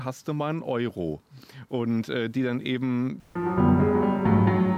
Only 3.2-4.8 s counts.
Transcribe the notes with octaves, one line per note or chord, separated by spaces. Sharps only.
F3
F#3
F#2 D3 F#3 G3 B3
G#3
F#3
G3
G#2 F3 F#3 A3
F#3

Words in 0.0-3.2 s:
hast du mal einen Euro. Und äh, die dann eben,